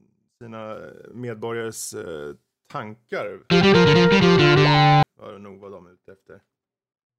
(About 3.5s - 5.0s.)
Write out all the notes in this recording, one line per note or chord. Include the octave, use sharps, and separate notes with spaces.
F3 G4
G3 G4
F3 A#4
D3
F3
G3
F3 G4
D3 F4
D3 G4
A#5
G5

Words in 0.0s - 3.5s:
sina medborgares eh, tankar.